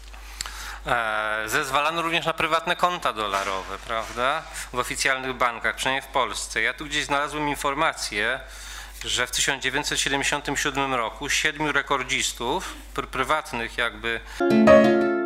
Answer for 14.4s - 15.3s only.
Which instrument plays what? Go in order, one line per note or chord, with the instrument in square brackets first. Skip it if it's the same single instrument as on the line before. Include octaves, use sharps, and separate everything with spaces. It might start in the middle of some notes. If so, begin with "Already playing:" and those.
Already playing: [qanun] C#4 F4
A3
[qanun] A3 [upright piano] C#5 D#5
[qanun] F4
A4